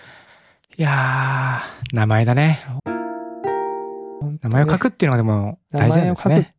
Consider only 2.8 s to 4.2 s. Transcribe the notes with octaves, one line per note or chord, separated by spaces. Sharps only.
A#3 E4 F4
G4 A#4